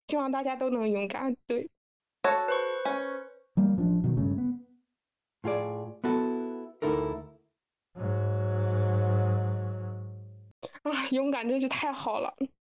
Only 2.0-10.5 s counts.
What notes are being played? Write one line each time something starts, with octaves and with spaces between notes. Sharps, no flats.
F#4 A4 C#5
B4 C5 C#6
C#4
F#3 G3 A#3
A1 F3 C#4 D4
B2 D#3 F#3
G1 G2 C#3 A3
B3
A2 F4 G#4 D5
B3 E4 F#4 A4
D2 B2 D#4 E4 A4 A#4
G#2 F#3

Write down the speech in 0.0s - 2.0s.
希望大家都能勇敢，对，